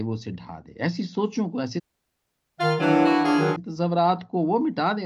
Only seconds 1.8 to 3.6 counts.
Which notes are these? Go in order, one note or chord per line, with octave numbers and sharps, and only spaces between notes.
D#3 F4 F5
E3 F#3 D4
E4 F#4
D4 F4 G#4
D#3 F#3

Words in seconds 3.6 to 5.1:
तस्वरात को वो मिटा दे